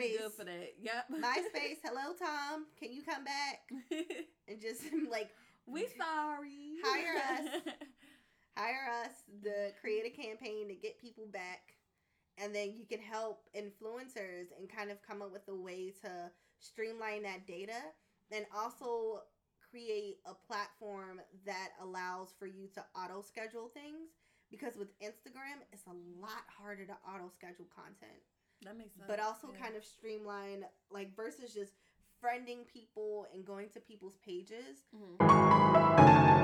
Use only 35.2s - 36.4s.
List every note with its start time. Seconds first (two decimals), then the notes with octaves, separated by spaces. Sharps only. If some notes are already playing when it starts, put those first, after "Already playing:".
Already playing: G#1 F#2 E3 G#3 B5
35.29 C#6
35.51 B5
35.74 E5
35.97 F#1 F#2 D#3 A3 C#4 G#5
36.07 A5
36.16 G#5
36.28 A5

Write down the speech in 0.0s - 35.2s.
myspace good for that. Yep. myspace hello tom can you come back and just like we sorry. Hire us. hire us to create a campaign to get people back and then you can help influencers and kind of come up with a way to streamline that data and also create a platform that allows for you to auto schedule things because with Instagram it's a lot harder to auto schedule content that makes sense. but also yeah. kind of streamline like versus just friending people and going to people's pages Mhm.